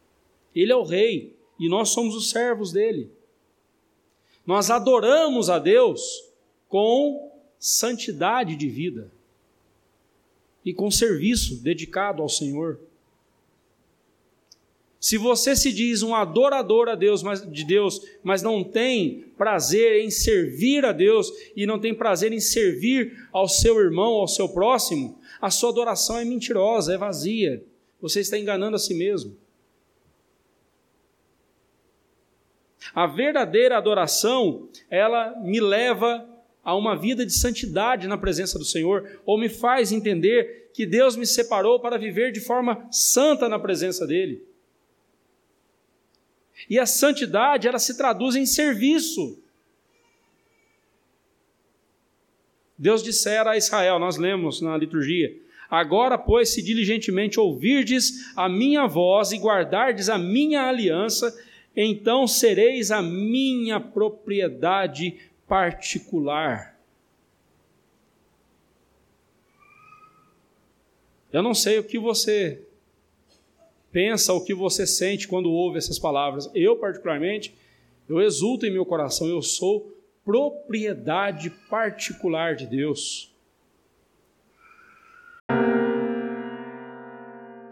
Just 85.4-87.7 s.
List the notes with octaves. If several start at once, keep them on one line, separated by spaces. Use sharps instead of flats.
C3 A#3 B3